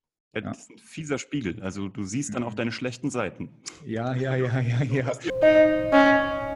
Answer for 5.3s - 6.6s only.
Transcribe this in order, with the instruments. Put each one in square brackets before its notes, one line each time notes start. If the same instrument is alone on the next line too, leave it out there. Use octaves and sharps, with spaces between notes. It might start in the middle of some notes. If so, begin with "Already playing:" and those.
Already playing: [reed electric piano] C5
[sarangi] D#4 [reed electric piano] D#5
[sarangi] C#4 [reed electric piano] D#5